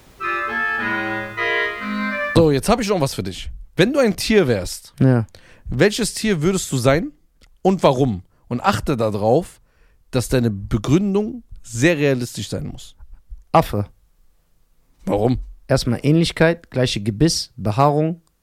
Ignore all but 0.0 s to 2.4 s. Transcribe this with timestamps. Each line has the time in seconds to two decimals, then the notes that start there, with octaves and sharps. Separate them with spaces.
0.21 A#2 F4 G4 D#6 E6
0.48 A#3 A4 G#5
0.78 A2 G#3
1.37 F4 G#4 A#4 D#5 F5 B5
1.80 G#3 C4
2.11 D5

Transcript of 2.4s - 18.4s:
So, jetzt habe ich noch was für dich. Wenn du ein Tier wärst, Ja. Welches Tier würdest du sein und warum? Und achte darauf, dass deine Begründung sehr realistisch sein muss. Affe. Warum? Erstmal Ähnlichkeit, gleiche Gebiss, Behaarung,